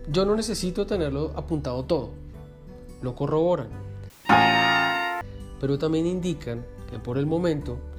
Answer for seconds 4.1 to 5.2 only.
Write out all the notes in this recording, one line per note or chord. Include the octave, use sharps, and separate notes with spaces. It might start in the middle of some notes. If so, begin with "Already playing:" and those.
A1 F4 A4 A#4 G#5 A#5